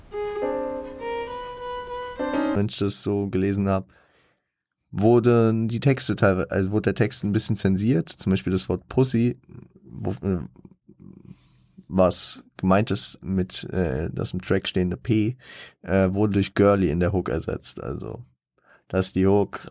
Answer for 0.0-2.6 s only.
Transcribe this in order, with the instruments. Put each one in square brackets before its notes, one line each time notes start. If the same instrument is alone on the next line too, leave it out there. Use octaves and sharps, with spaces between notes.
[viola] G#4
[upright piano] C4 D4
[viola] A#4
B4
B4
B4
[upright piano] C4 D4 [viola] C5
[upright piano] C#4 D#4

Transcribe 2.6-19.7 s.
wenn ich das so gelesen habe. Wurden die Texte teilweise, also wurde der Text ein bisschen zensiert, zum Beispiel das Wort Pussy, wo, äh, was gemeint ist mit äh, das im Track stehende P, äh, wurde durch Girly in der Hook ersetzt. Also, dass die Hook